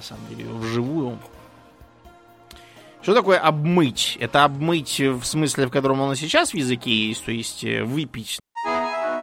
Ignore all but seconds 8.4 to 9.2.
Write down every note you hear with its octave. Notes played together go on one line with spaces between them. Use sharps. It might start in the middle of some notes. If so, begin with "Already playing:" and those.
A#5
B3 E4 G#4 G#5
A#5
G#5
E5
B3 D#4 F#4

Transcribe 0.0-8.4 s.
самом деле, вживую. Что такое обмыть? Это обмыть в смысле, в котором оно сейчас в языке есть, то есть э, выпить